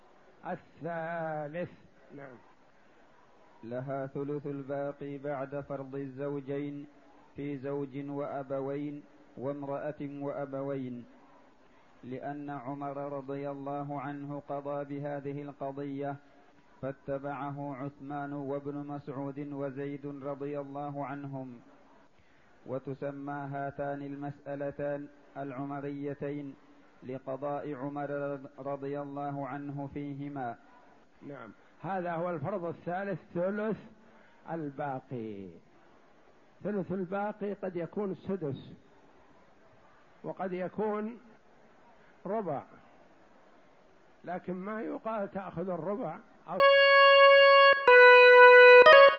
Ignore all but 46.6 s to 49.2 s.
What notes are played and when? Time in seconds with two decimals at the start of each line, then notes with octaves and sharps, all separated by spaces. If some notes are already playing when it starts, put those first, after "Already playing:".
Already playing: C#5
47.88 B4
48.86 D#5
48.93 C#5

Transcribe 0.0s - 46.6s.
الثالث. نعم. لها ثلث الباقي بعد فرض الزوجين في زوج وأبوين وامرأة وأبوين لأن عمر رضي الله عنه قضى بهذه القضية فاتبعه عثمان وابن مسعود وزيد رضي الله عنهم. وتسمى هاتان المسألتان العمريتين لقضاء عمر رضي الله عنه فيهما. نعم. هذا هو الفرض الثالث ثلث الباقي. ثلث الباقي قد يكون سدس وقد يكون ربع. لكن ما يقال تأخذ الربع أو